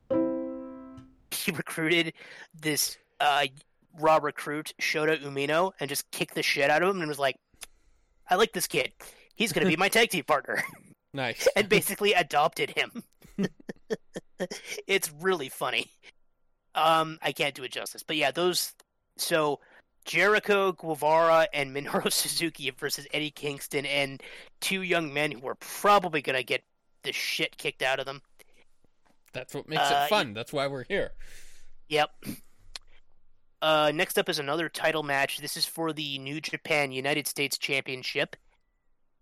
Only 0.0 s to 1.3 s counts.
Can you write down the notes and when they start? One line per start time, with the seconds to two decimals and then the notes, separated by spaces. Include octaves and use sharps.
0.10 C4 E4